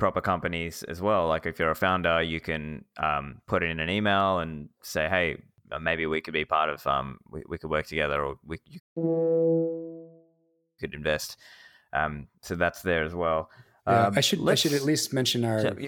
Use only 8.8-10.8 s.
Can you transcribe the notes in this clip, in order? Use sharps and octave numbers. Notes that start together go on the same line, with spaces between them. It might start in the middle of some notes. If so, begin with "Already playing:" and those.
E3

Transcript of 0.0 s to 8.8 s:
proper companies as well. Like if you're a founder, you can um, put in an email and say, hey, maybe we could be part of um we, we could work together or we, you